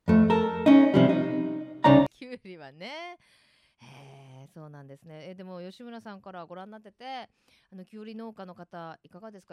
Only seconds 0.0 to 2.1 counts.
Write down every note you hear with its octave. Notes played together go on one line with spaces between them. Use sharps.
F2 A3
A4 A#4
C#4 D#4
C3 F3 G3
D#4
C2 C#3 D#4 C#5 D5 A#5